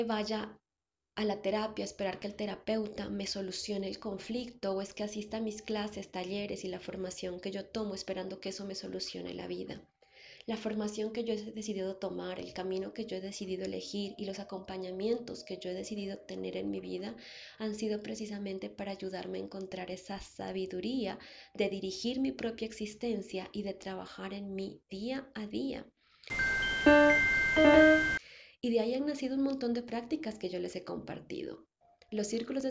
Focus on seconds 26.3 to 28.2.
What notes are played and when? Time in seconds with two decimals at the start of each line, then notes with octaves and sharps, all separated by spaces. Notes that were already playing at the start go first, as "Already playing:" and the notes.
Already playing: C7
26.39 G6
26.62 G7
26.86 D4 G6
27.10 C7
27.33 G6
27.56 D#4 G7
27.65 D4
27.74 D#4
27.81 G6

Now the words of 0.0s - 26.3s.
vaya a la terapia a esperar que el terapeuta me solucione el conflicto o es que asista a mis clases, talleres y la formación que yo tomo esperando que eso me solucione la vida. La formación que yo he decidido tomar, el camino que yo he decidido elegir y los acompañamientos que yo he decidido tener en mi vida han sido precisamente para ayudarme a encontrar esa sabiduría de dirigir mi propia existencia y de trabajar en mi día a día.